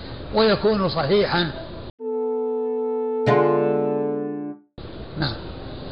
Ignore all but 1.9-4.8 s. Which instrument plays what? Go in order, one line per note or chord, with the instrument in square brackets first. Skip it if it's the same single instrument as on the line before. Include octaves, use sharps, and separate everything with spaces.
[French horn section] B3 A4
[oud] D3 G#3 F4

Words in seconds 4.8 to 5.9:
نعم.